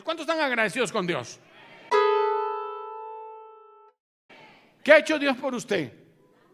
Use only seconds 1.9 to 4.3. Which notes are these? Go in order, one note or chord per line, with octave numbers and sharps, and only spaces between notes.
G#4 A4 B4 B5